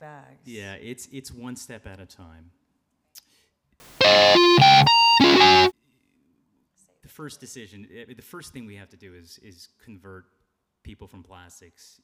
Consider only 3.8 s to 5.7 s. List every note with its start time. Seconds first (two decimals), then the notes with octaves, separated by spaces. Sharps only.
4.01 C5 D#5
4.35 F4
4.58 C#2 G5
4.87 A#5
5.20 C#4 F4
5.36 F#4 G#5